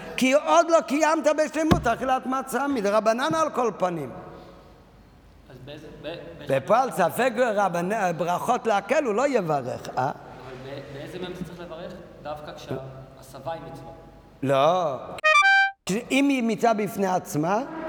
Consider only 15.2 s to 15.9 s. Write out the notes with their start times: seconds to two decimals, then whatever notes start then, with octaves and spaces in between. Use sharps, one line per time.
15.25 D#5
15.34 D6
15.43 G5